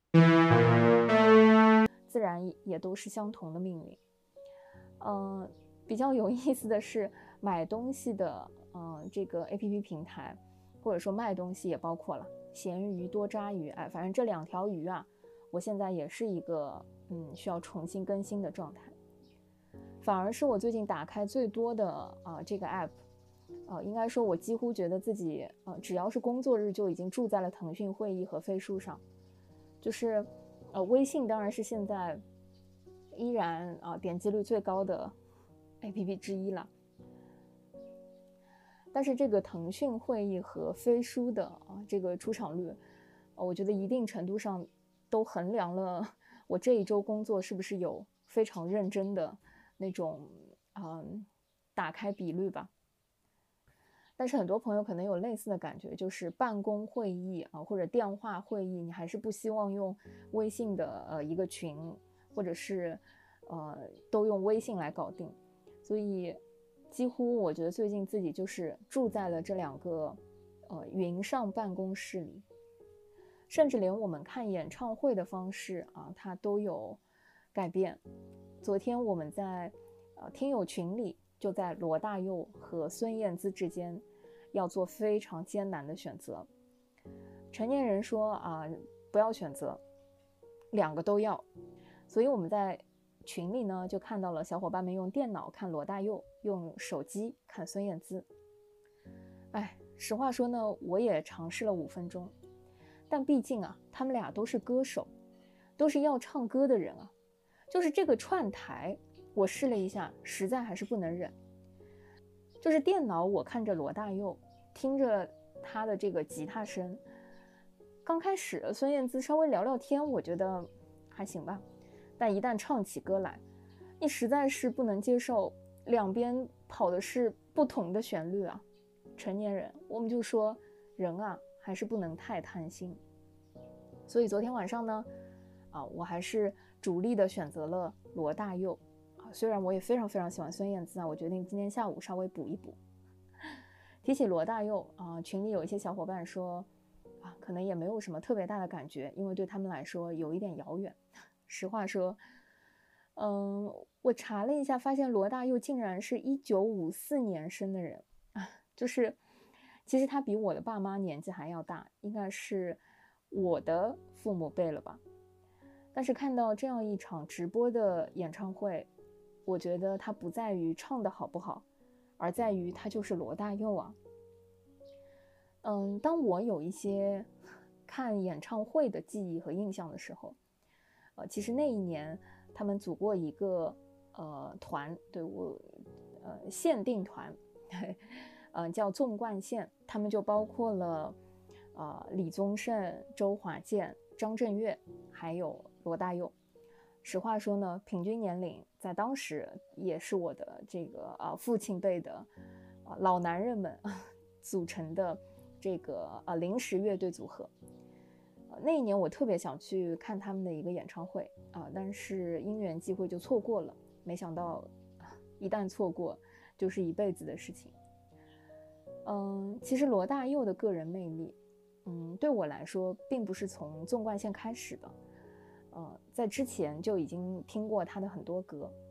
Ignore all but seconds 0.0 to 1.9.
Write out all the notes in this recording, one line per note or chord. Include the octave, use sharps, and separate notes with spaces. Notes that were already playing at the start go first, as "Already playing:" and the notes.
E3
A#2
A3